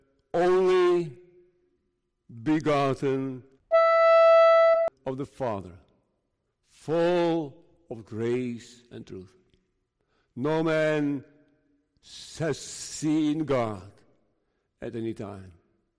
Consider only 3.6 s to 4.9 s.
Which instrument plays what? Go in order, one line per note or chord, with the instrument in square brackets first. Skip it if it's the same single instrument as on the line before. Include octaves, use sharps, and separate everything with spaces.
[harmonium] E5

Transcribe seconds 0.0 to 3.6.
only begotten